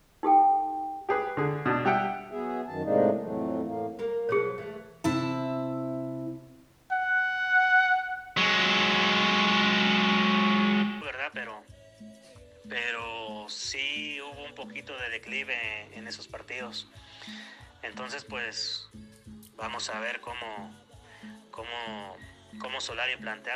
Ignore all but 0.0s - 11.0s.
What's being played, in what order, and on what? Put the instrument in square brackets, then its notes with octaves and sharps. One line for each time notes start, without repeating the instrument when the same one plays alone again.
[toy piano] D#4 G4 A4 G5
[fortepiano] G4 G#4 B4
D3 G#4
B2 D4
G3 G4 E5 F#5 G5
[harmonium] F#3 B3 G#4 E5
F#2 D#3 A5
A2 C3 G#3 A#3 D4 D#4
F2 A2 E3 F#3 A3
A2 A#3
[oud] A#3 A#4
[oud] B2 F3 F#3 [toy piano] G#4 C#5
[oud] E3 A3
[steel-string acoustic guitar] C3 E4 E5 A5
[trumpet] F#5
[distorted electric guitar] F#3 G#3